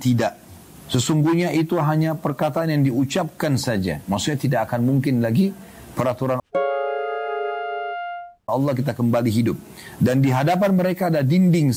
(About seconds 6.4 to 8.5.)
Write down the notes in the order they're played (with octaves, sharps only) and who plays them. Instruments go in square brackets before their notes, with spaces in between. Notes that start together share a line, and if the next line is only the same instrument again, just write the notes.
[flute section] G#4 A4 D5 [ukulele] C#5 [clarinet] F5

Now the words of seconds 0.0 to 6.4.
tidak. Sesungguhnya itu hanya perkataan yang diucapkan saja. Maksudnya tidak akan mungkin lagi peraturan